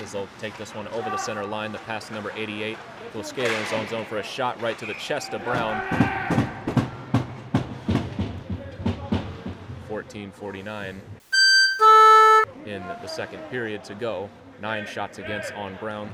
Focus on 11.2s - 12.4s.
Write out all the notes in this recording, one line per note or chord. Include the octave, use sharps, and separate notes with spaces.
G6
A4